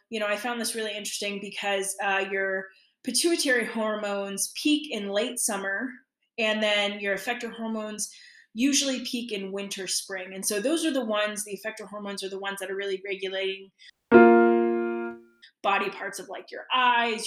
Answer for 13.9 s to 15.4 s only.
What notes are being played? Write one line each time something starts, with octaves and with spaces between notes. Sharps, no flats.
A#3 F4